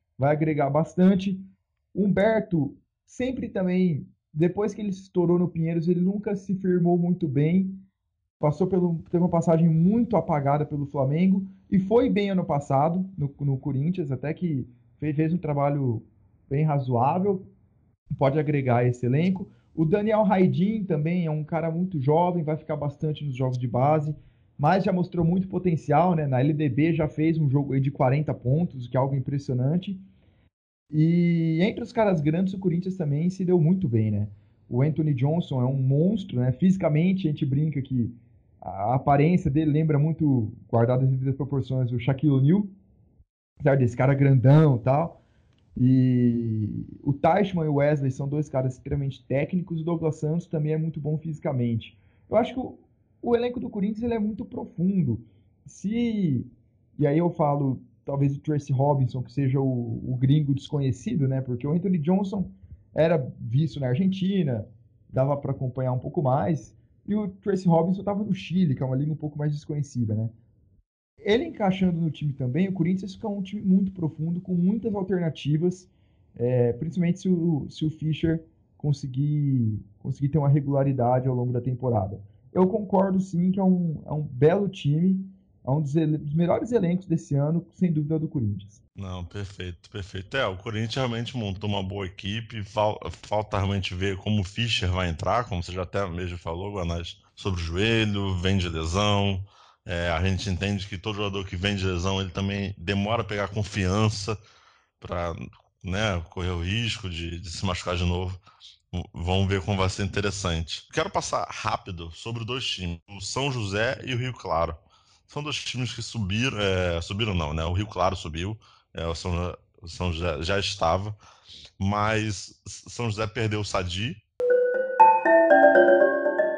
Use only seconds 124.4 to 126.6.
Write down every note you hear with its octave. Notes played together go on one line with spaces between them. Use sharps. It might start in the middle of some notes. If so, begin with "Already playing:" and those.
Already playing: B4
C5
C5
C5 A5
E4 E5
C#4 D5
D5
F4 C#5
C#5
G4 D5
D#4 D5
D#5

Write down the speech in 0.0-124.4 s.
vai agregar bastante. Humberto sempre também, depois que ele estourou no Pinheiros, ele nunca se firmou muito bem, passou pelo, teve uma passagem muito apagada pelo Flamengo e foi bem ano passado no, no Corinthians, até que fez, fez um trabalho bem razoável, pode agregar esse elenco. O Daniel Raidin também é um cara muito jovem, vai ficar bastante nos jogos de base, mas já mostrou muito potencial, né? Na LDB já fez um jogo de 40 pontos, que é algo impressionante. E entre os caras grandes, o Corinthians também se deu muito bem, né? O Anthony Johnson é um monstro, né? Fisicamente, a gente brinca que a aparência dele lembra muito, guardado as devidas proporções, o Shaquille O'Neal, apesar desse cara grandão e tal. E o Teichmann e o Wesley são dois caras extremamente técnicos, o Douglas Santos também é muito bom fisicamente. Eu acho que o, o elenco do Corinthians ele é muito profundo. Se. E aí eu falo, talvez o Tracy Robinson, que seja o, o gringo desconhecido, né? Porque o Anthony Johnson era visto na Argentina, dava para acompanhar um pouco mais. E o Tracy Robinson estava no Chile, que é uma liga um pouco mais desconhecida, né? Ele encaixando no time também, o Corinthians fica um time muito profundo, com muitas alternativas, é, principalmente se o, se o Fischer conseguir, conseguir ter uma regularidade ao longo da temporada. Eu concordo sim que é um, é um belo time, é um dos, dos, melhores elencos desse ano, sem dúvida, do Corinthians. Não, perfeito, perfeito. É, o Corinthians realmente montou uma boa equipe, fal, falta realmente ver como o Fischer vai entrar, como você já até mesmo falou, Guanás, sobre o joelho, vem de lesão, é, a gente entende que todo jogador que vem de lesão ele também demora a pegar confiança para né, correr o risco de, de, se machucar de novo. Vamos ver como vai ser interessante. Quero passar rápido sobre dois times, o São José e o Rio Claro. São dois times que subiram, é, subiram não, né? O Rio Claro subiu, é, o, São, o São José já estava, mas São José perdeu o Sadi,